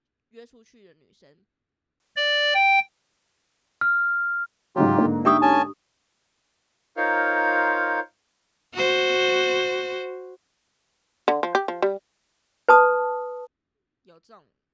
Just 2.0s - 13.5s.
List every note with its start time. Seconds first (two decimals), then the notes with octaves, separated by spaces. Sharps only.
2.16 D5
2.54 G5
3.81 F6
4.76 G#2 C#3 F#3 F4 G4
4.98 G#2 D3 A#3
5.25 D4 G4 E5 G5 D#6
5.42 C#4 G#5 A5
6.97 D#4 F4 A#4 C5 C#5 F5
8.74 F#4 C5
11.28 D3
11.43 F3
11.55 G4
11.68 F3
11.82 G3
12.68 B4 A5 D#6